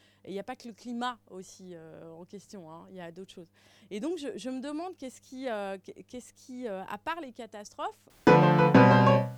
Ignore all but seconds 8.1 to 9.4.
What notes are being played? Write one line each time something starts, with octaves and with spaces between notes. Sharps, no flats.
D3 F3 A3 B4
C5
B4
B2 G3 C4 B4
C5
C#5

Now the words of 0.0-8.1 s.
Et il n'y a pas que le climat aussi euh, en question, hein, il y a d'autres choses. Et donc, je, me demande qu'est-ce qui, euh, qu'est-ce qui euh, à part les catastrophes,